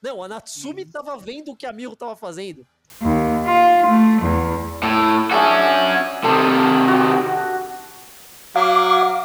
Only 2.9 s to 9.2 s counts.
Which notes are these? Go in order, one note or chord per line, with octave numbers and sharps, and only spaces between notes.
D#2
F4
A3
E2
A2
C#4 D4 F#4 G#4 E5
C3 D#3 A4
F#4 G4
F#3 F5 D6